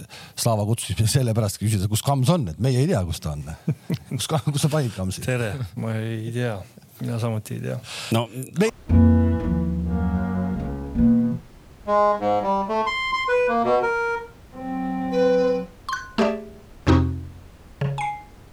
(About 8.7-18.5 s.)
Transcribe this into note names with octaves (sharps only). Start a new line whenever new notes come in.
F2 E3 A#3
D#2 F3
F#2 A#3
C#2 A3 C#4
B2 E3 A#3
G#3
G#2
G3
A3
C6
C6
B4
A#3
B2
A#4
F#3 C4
B4
C6 F#6
A3 G4 G#4 D5 E5
F2 C3 C4 D#4 F#4
C#3
G#5 C7